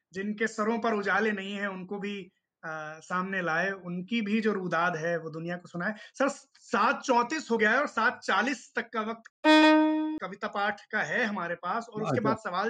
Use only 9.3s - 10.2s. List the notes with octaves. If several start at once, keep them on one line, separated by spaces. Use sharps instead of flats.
D#4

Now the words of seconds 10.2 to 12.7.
कविता पाठ का है हमारे पास और उसके अच्छा। बाद सवाल